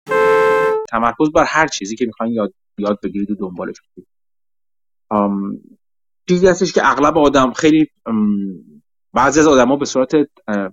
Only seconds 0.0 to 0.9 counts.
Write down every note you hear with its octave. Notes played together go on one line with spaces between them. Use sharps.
A4 C5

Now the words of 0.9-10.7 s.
تمرکز بر هر چیزی که می‌خواین یاد یاد بگیرید و دنبالش چیزی هستش که اغلب آدم خیلی بعضی از آدما به صورت